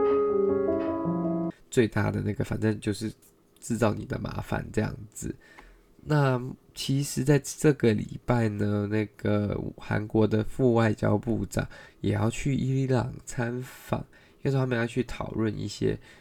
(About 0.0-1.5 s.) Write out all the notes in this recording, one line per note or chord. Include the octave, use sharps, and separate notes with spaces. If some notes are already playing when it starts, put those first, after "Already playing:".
Already playing: C#4 G#4
C#4
G3
C#4
E4
E4
F3
E4